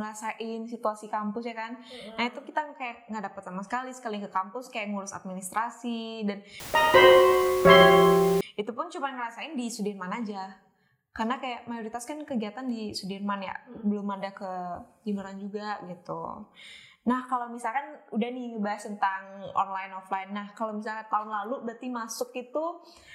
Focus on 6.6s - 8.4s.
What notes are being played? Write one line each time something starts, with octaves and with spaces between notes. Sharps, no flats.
D#5 A#5
F#4 C5 B5
F3 G4 C#5 E5 C6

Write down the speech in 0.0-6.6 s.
ngerasain situasi kampus ya kan. Nah itu kita kayak nggak dapet sama sekali sekali ke kampus kayak ngurus administrasi dan